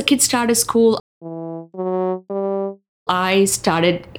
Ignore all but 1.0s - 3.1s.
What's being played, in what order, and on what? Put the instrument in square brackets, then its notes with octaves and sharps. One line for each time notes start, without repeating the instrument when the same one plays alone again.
[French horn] E3
F#3
G3